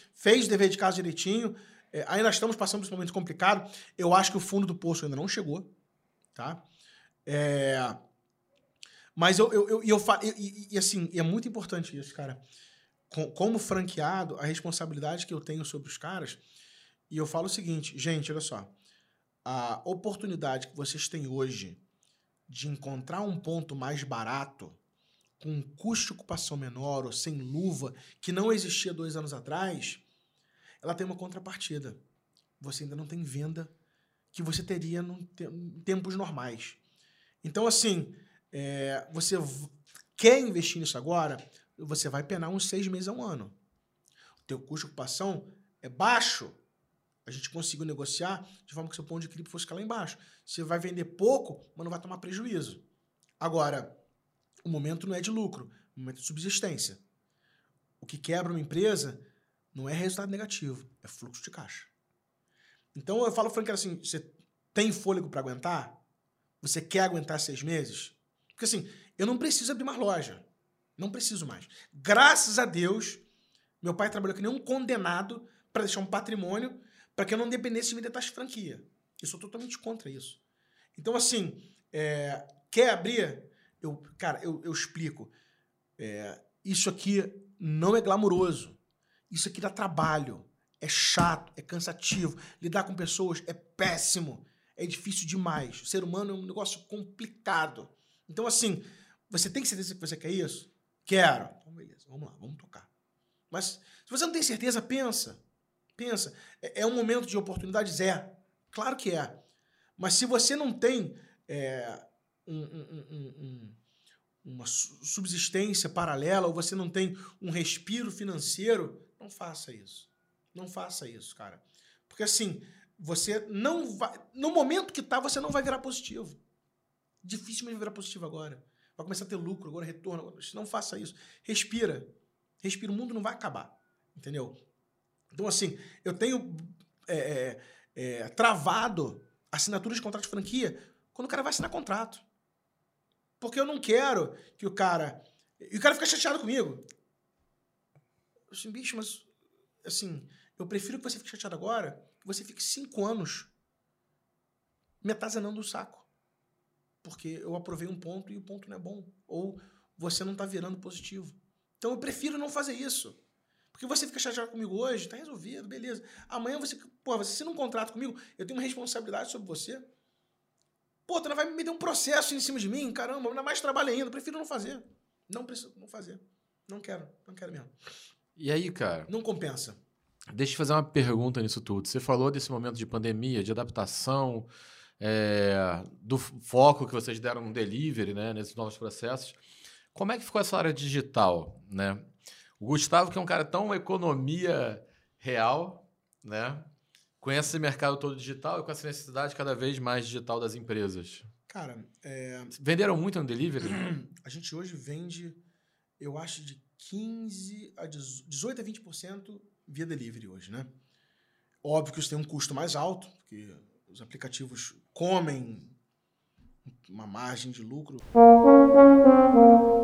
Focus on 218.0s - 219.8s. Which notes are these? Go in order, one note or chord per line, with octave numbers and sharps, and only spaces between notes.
A#3
C#4
C#4
C4
A#3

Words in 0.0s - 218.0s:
fez o dever de casa direitinho. É, ainda estamos passando por esse momento complicado. Eu acho que o fundo do poço ainda não chegou. Tá? É, mas eu, eu, eu, eu, e, e- e, assim, é muito importante isso, cara. com, como franqueado, a responsabilidade que eu tenho sobre os caras, e eu falo o seguinte, gente, olha só, a oportunidade que vocês têm hoje de encontrar um ponto mais barato, com um custo de ocupação menor ou sem luva, que não existia dois anos atrás, ela tem uma contrapartida. Você ainda não tem venda que você teria em tempos normais. Então, assim, é, você quer investir nisso agora, você vai penar uns seis meses a um ano. O teu custo de ocupação é baixo. A gente conseguiu negociar de forma que seu ponto de equilíbrio fosse lá embaixo. Você vai vender pouco, mas não vai tomar prejuízo. Agora, o momento não é de lucro, o momento é de subsistência. O que quebra uma empresa não é resultado negativo, é fluxo de caixa. Então eu falo, Frank, assim, você tem fôlego para aguentar? Você quer aguentar seis meses? Porque assim, eu não preciso abrir mais loja. Não preciso mais. Graças a Deus, meu pai trabalhou que nem um condenado para deixar um patrimônio para que eu não dependesse de vender taxa de franquia. Eu sou totalmente contra isso. Então, assim, é, quer abrir? Eu, cara, eu, eu explico. É, isso aqui não é glamuroso. Isso aqui dá trabalho. É chato, é cansativo. Lidar com pessoas é péssimo. É difícil demais. O ser humano é um negócio complicado. Então, assim, você tem certeza que você quer isso? Quero. Então, beleza, vamos lá, vamos tocar. Mas se você não tem certeza, pensa. Pensa. É, é um momento de oportunidades? É. Claro que é. Mas se você não tem é, um, um, um, uma subsistência paralela, ou você não tem um respiro financeiro, não faça isso. Não faça isso, cara. Porque assim, você não vai. No momento que tá, você não vai virar positivo. Dificilmente virar positivo agora. Vai começar a ter lucro, agora retorno. Não faça isso. Respira. Respira. O mundo não vai acabar. Entendeu? Então, assim, eu tenho é, é, é travado assinatura de contrato de franquia quando o cara vai assinar contrato. Porque eu não quero que o cara. E o cara fica chateado comigo. Assim, bicho, mas. Assim, eu prefiro que você fique chateado agora, que você fique cinco anos me atazanando o saco. Porque eu aprovei um ponto e o ponto não é bom. Ou você não está virando positivo. Então eu prefiro não fazer isso. Porque você fica chateado comigo hoje, tá resolvido, beleza. Amanhã você, pô, você assina um contrato comigo, eu tenho uma responsabilidade sobre você. Pô, tu não vai me dar um processo em cima de mim? Caramba, ainda mais trabalho ainda. Prefiro não fazer. Não preciso, não fazer. Não quero, não quero mesmo. E aí, cara? Não compensa. Deixa eu fazer uma pergunta nisso tudo. Você falou desse momento de pandemia, de adaptação, é, do foco que vocês deram no delivery, né, nesses novos processos. Como é que ficou essa área digital, né? O Gustavo, que é um cara tão economia real, né? Conhece esse mercado todo digital e com essa necessidade cada vez mais digital das empresas. Cara, é... venderam muito no delivery? A gente hoje vende, eu acho, de 15 a 18 a 20% via delivery hoje, né? Óbvio que isso tem um custo mais alto, porque os aplicativos comem uma margem de lucro.